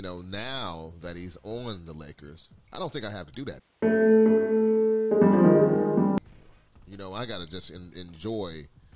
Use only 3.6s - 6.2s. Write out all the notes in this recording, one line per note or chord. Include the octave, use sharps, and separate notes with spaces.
A3
A3
G#3
G3
F3
D#3
G#3
G3